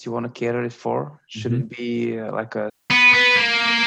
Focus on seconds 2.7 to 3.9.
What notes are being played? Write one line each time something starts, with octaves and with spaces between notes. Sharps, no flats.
B3
B3
A#3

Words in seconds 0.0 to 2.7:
you want to cater it for. Should mm-hmm. it be uh, like a